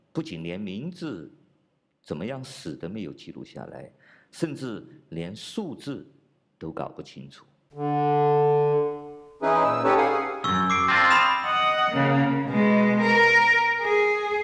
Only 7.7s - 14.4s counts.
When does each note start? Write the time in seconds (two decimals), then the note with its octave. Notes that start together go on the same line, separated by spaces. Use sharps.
7.73 D3
9.42 E3 C#4 D#4 E4 G#4 B4
9.64 A#2 E6
9.84 C#4 D#4 G4 A4 B4 C#5
9.98 F5 F#5 G#5
10.10 G#4
10.44 C#2 F#2 C#6 E6
10.70 D6 C7 D7
10.88 C4 D4 F4
11.11 B5 D#6 E7
11.45 D#5 F#5
11.90 C#3 A#3
12.46 B2 G#3
13.02 A#4
13.82 G#4